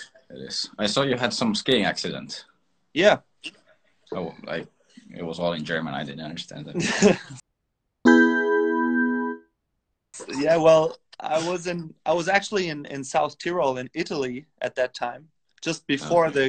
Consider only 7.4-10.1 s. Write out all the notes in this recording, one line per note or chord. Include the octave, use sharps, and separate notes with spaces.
B3 E4 G#4 B5 G6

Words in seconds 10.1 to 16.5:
yeah well I was in I was actually in in South Tyrol in Italy at that time, just before okay.